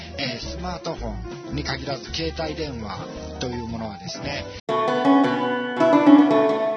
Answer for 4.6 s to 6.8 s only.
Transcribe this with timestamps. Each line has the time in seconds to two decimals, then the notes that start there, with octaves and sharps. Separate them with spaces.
4.69 B2 A3
4.88 B3
5.05 C#4
5.24 B2 B3
5.76 B2 E4
5.93 D4
6.06 C#4
6.18 B3
6.31 B2 A3
6.49 A3